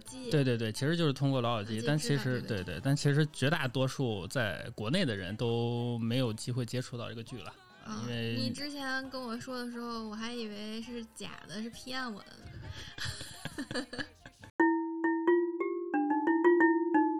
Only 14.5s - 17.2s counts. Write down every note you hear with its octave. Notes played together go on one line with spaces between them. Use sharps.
E4
E4
F4
G4
D4
D#4
E4
F4
E4
D#4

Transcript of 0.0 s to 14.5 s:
对对对，其实就是通过老友记，但其实对对，但其实绝大多数在国内的人都没有机会接触到这个剧了，啊、因为你之前跟我说的时候，我还以为是假的，是骗我的。